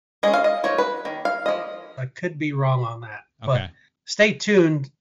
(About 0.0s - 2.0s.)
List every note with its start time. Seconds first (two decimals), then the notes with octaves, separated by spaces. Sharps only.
0.23 G#3 C#4 D#5
0.34 F5
0.44 D#5
0.64 F3 A#3 D#4 C#5
0.78 B4
1.05 D#3 A#3
1.25 F5
1.46 F3 A#3 D#5